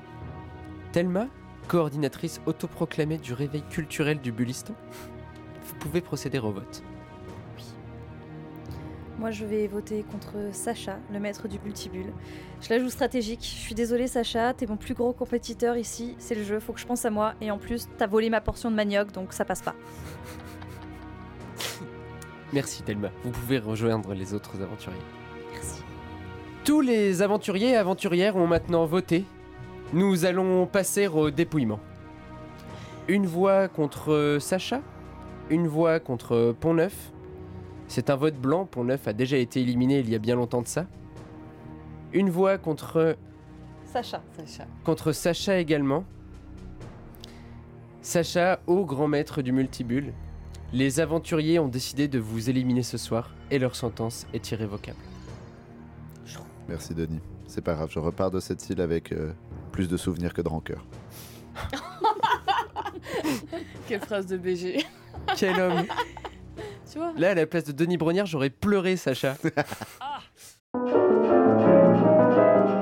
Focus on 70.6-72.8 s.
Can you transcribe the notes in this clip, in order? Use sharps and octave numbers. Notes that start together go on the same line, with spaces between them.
B3
D4 F#4 A#4 D5
A3
C4 F4 A4 D5
A2
F3 G#3 C#4 E4
A#2
G3 A#3 D#4
B3
D#4 G#4 C5 E5
G3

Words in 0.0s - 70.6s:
Thelma, coordinatrice autoproclamée du réveil culturel du Bulistan, vous pouvez procéder au vote. Moi, je vais voter contre Sacha, le maître du multibule. Je la joue stratégique. Je suis désolée, Sacha, t'es mon plus gros compétiteur ici. C'est le jeu, faut que je pense à moi. Et en plus, t'as volé ma portion de manioc, donc ça passe pas. Merci Thelma. Vous pouvez rejoindre les autres aventuriers. Merci. Tous les aventuriers et aventurières ont maintenant voté. Nous allons passer au dépouillement. Une voix contre Sacha, une voix contre Pont-Neuf. C'est un vote blanc, Pont-Neuf a déjà été éliminé il y a bien longtemps de ça. Une voix contre, Sacha. Sacha. contre Sacha également. Sacha, au grand maître du multibulle. Les aventuriers ont décidé de vous éliminer ce soir et leur sentence est irrévocable. Merci Denis. C'est pas grave, je repars de cette île avec euh, plus de souvenirs que de rancœur. Quelle phrase de BG. Quel homme tu vois Là, à la place de Denis Brognard, j'aurais pleuré, Sacha.